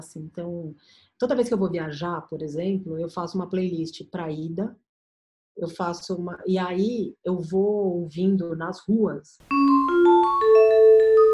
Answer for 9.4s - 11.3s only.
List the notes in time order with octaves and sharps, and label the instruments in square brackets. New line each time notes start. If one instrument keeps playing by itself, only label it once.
[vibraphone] C#4
C6
F4
A5
C#6
A4
E5
A4
A4
D#6